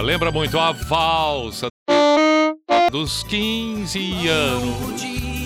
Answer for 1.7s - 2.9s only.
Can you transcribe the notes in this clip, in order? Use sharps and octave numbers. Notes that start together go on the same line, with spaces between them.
F3 D4
D#4
D4 F4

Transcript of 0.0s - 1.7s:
Lembra muito a valsa